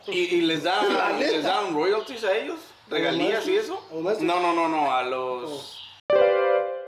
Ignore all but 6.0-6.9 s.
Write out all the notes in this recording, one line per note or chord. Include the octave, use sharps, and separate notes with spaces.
G4 B4 C5 D5 F5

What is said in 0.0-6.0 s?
y, y les dan, les royalties a ellos, regalías y eso. ¿A? No, no, no, no, a los,